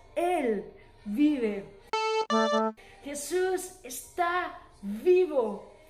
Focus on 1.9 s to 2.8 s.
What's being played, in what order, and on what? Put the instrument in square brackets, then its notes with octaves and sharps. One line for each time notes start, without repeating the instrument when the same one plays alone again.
[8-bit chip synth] A4
[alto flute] A3 [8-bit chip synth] D5
[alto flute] A3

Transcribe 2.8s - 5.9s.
Jesús está vivo.